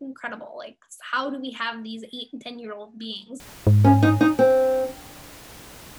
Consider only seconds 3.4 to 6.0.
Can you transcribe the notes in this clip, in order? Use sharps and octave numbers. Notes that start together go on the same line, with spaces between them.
G#2
C#4
D#4
D#4
C4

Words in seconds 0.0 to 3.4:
incredible. Like how do we have these eight and ten year old beings?